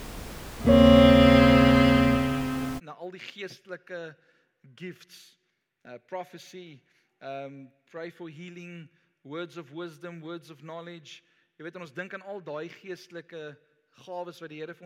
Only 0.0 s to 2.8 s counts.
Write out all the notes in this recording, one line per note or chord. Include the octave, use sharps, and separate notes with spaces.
D#2 C#3 A#3 C4 C#5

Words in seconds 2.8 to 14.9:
na al die geestelike gifts, uh prophecy, um pray for healing, words of wisdom, words of knowledge. Jy weet ons dink aan al daai geestelike gawes wat die Here vir